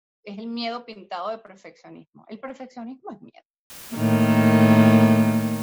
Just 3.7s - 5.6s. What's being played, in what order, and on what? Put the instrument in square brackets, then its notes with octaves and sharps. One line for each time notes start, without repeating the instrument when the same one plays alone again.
[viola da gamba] A2 D#3 A#3